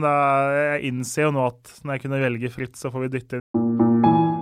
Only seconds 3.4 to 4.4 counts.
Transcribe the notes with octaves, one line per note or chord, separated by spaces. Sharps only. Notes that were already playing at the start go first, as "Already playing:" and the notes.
A#2
A#2
E3 G#5